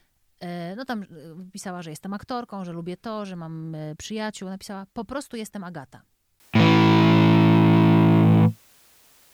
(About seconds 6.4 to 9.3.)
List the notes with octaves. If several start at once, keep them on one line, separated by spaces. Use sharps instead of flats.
A2 E3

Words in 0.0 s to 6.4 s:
e, no tam e, pisała, że jestem aktorką, że lubię to, że mam e, przyjaciół. Napisała, po prostu jestem Agata.